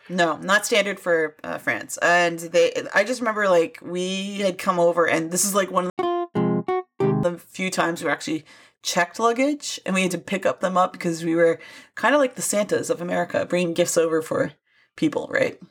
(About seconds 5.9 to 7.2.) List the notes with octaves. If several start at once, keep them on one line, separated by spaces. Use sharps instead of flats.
F#4
F4
C3 F3 G#3
F#4
C3 D#3 G#3 G4